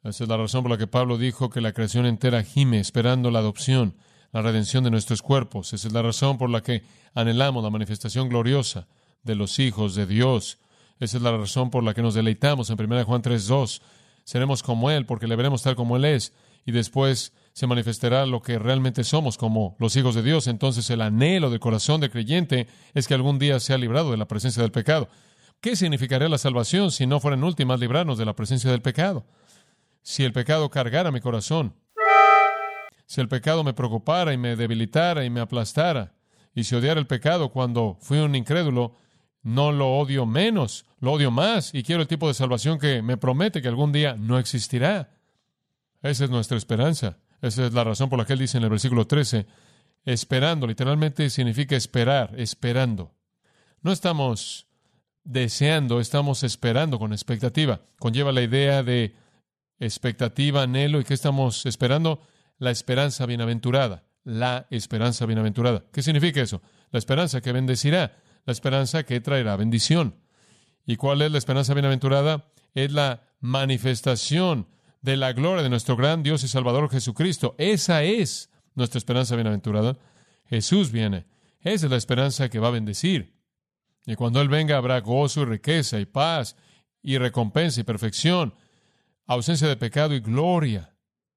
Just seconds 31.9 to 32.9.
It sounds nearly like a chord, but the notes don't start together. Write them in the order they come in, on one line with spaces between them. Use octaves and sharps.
A4 E5 G#4 G5 D#5